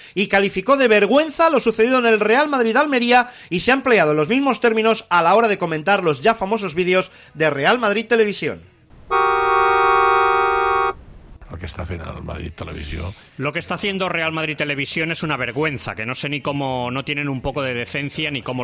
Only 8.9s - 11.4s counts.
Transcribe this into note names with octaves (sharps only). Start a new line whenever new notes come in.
F#4 G4 A#4 C#6 D#6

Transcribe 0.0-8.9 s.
y calificó de vergüenza lo sucedido en el Real Madrid-Almería y se ha empleado los mismos términos a la hora de comentar los ya famosos vídeos de Real Madrid Televisión.